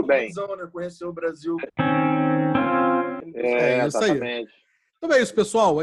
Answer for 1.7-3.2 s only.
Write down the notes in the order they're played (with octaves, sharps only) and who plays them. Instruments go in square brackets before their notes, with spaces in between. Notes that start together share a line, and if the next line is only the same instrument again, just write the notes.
[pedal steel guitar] D#3 C4 C#4
C4 C#4 F4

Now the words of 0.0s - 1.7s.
bem. Visão, né? Conheceu o Brasil.